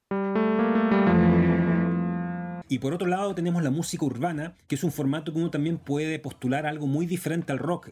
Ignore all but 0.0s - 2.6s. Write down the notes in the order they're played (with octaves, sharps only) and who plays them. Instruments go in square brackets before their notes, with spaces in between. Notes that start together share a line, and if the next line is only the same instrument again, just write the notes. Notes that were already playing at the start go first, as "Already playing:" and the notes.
[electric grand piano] G3
A3
A#3
A3
G3
[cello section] F2 E3 A3 [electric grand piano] F3